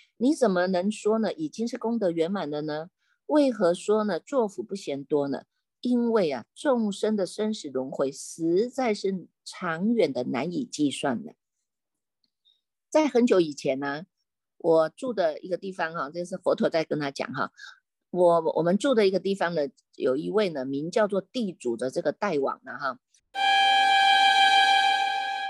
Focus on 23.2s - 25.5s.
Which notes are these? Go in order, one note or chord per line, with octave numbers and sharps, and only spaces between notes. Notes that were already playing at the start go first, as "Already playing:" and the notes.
G5 G#5